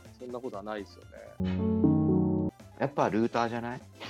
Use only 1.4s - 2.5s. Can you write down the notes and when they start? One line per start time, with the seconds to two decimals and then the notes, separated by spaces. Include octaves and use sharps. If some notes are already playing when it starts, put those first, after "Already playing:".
Already playing: F#2
1.58 A3
1.84 D#3
2.08 F#3